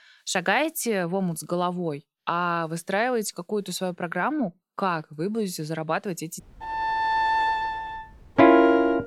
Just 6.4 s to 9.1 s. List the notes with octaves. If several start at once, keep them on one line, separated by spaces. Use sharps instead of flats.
A5
C#4 E4 F4 A#4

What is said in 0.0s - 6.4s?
шагаете в омут с головой, а выстраиваете какую-то свою программу, как вы будете зарабатывать эти